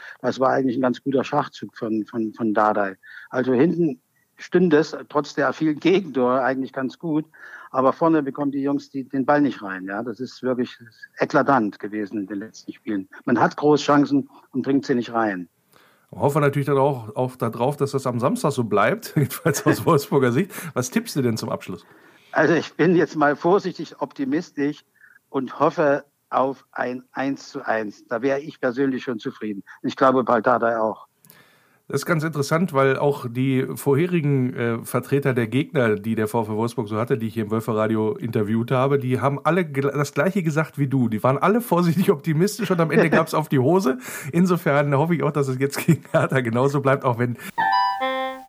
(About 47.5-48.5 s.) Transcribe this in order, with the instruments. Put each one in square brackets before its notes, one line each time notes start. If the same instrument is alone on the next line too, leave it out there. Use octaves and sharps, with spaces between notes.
[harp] G5 A5 A#5
[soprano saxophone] B5
C4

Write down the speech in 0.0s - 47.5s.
Das war eigentlich ein ganz guter Schachzug von, von, von Dardai. Also hinten stünde es, trotz der vielen Gegentore, eigentlich ganz gut. Aber vorne bekommen die Jungs die, den Ball nicht rein. Ja, das ist wirklich eklatant gewesen in den letzten Spielen. Man hat Großchancen und bringt sie nicht rein. Hoffe natürlich dann auch, auch darauf, dass das am Samstag so bleibt, jedenfalls aus Wolfsburger Sicht. Was tippst du denn zum Abschluss? Also ich bin jetzt mal vorsichtig optimistisch und hoffe auf ein 1 zu 1. Da wäre ich persönlich schon zufrieden. Ich glaube, Baldada auch. Das ist ganz interessant, weil auch die vorherigen äh, Vertreter der Gegner, die der VfW Wolfsburg so hatte, die ich hier im Wölferradio interviewt habe, die haben alle das gleiche gesagt wie du. Die waren alle vorsichtig optimistisch und am Ende gab es auf die Hose. Insofern hoffe ich auch, dass es jetzt gegen Hertha genauso bleibt, auch wenn